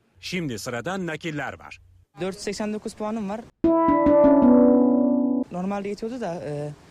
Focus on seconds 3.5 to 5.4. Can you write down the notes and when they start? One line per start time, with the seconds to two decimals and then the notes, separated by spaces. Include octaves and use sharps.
3.64 E4
3.88 D4
4.06 D4
4.24 C#4
4.42 B3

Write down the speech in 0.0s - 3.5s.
Şimdi sırada nakiller var. 489 puanım var.